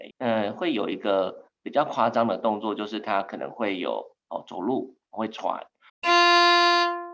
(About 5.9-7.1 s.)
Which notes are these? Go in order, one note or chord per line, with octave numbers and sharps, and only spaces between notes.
F4